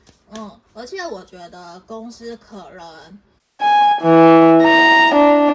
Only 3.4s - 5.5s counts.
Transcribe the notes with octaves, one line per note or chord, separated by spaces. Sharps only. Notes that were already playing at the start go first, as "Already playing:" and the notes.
G#5
E3
A#5
D4